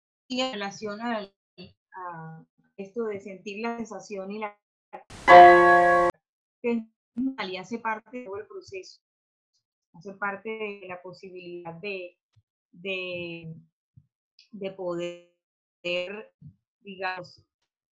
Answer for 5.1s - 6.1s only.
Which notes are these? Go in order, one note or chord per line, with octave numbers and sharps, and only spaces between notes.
F3 C#5 B5